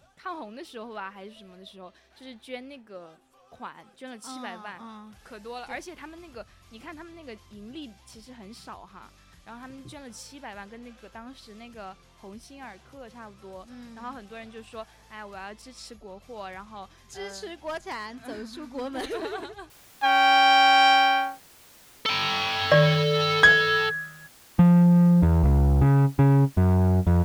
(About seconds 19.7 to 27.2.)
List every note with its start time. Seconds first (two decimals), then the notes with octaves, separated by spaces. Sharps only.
20.04 C#4 G5
22.06 A4 G5
22.72 D#3 D5
23.43 G#6
24.59 F3
25.22 E2
25.43 C#2
25.81 C#3
26.19 C#3
26.57 F#2
27.07 F2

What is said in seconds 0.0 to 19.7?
抗洪的时候吧，还是什么的时候，就是捐那个款，捐了七百万，嗯可多了。而且他们那个，你看他们那个盈利其实很少哈，然后他们捐了七百万，跟那个当时那个鸿星尔克差不多。嗯然后很多人就说，哎，我要支持国货，然后支持国产，走出国门。